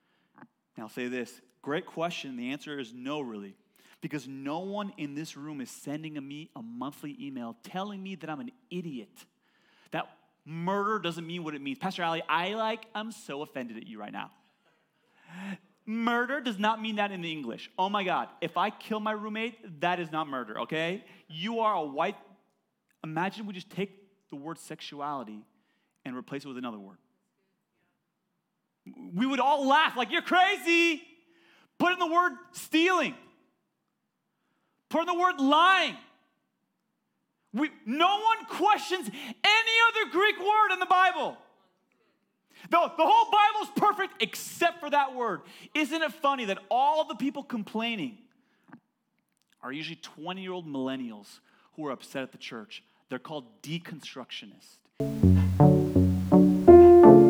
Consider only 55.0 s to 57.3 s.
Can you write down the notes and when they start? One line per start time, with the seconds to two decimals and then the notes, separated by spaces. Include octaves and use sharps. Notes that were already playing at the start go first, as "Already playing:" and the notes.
Already playing: C#3 A3
55.23 F#2
55.60 D3 F#3
55.96 F#2
56.32 D3 F#3
56.68 E2 F4
57.03 C#3 F3 A3 D4